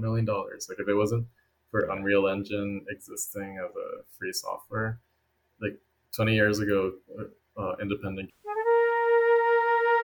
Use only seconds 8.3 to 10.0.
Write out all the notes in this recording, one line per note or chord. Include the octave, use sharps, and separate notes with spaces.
G#4
A4
A#4